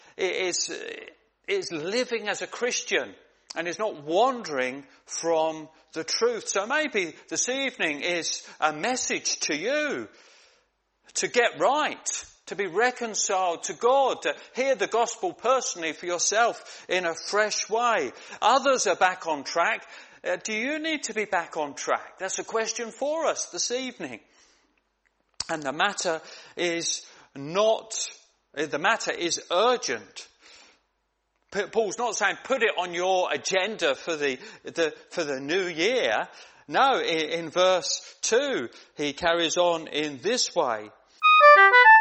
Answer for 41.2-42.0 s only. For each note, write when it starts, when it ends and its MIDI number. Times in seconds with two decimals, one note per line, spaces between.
41.23 41.40 87
41.42 41.52 74
41.57 41.67 67
41.72 41.85 71
41.85 41.97 81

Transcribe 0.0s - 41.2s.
is, is living as a Christian and is not wandering from the truth. So maybe this evening is a message to you to get right, to be reconciled to God, to hear the gospel personally for yourself in a fresh way. Others are back on track uh, do you need to be back on track? That's a question for us this evening. And the matter is not, uh, the matter is urgent. Paul's not saying put it on your agenda for the, the for the new year. No, in, in verse 2, he carries on in this way.